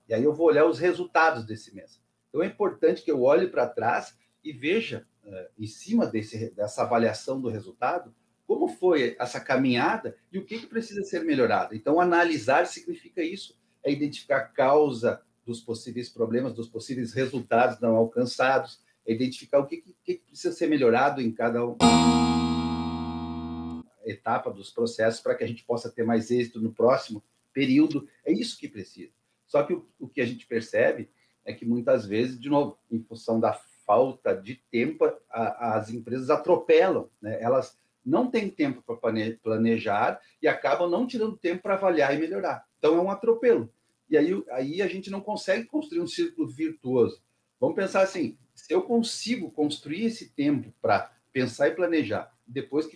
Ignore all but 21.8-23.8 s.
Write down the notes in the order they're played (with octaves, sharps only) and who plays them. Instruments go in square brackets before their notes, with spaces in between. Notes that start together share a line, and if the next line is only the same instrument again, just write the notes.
[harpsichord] E2 A#3 G#4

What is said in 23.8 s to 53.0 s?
etapa dos processos para que a gente possa ter mais êxito no próximo período. É isso que precisa. Só que o, o que a gente percebe é que muitas vezes, de novo, em função da falta de tempo, a, as empresas atropelam, né? elas não têm tempo para planejar e acabam não tirando tempo para avaliar e melhorar. Então é um atropelo. E aí, aí a gente não consegue construir um círculo virtuoso Vamos pensar assim: se eu consigo construir esse tempo para pensar e planejar, depois que